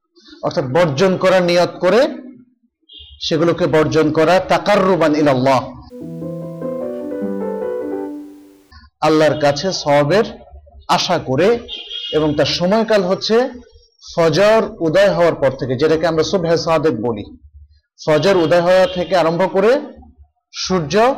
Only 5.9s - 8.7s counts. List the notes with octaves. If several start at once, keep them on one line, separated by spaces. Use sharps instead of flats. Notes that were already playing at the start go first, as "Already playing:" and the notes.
Already playing: B3 B4
E3
E3 C5
E4 C5
B3 C5
F#4 D5
D4
B4
G3
A4 C5
F#4 B4
D4 B4
G4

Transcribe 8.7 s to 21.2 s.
আল্লাহর কাছে সবের আশা করে এবং তার সময়কাল হচ্ছে ফজর উদয় হওয়ার পর থেকে, যেটাকে আমরা সুবহে সাদেক বলি। ফজর উদয় হওয়া থেকে আরম্ভ করে সূর্য